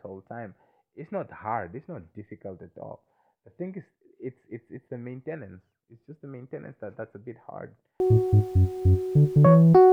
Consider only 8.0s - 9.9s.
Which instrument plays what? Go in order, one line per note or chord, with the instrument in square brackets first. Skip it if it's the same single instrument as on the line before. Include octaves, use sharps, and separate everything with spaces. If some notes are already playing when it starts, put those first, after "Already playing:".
Already playing: [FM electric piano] F#4
[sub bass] A2
G#2
F#2
F#2
D3
D3
[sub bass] E3 [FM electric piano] C#5
[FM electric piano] F#4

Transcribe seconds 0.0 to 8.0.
whole time. It's not hard. It's not difficult at all. The thing is it's it's it's the maintenance. It's just the maintenance that that's a bit hard.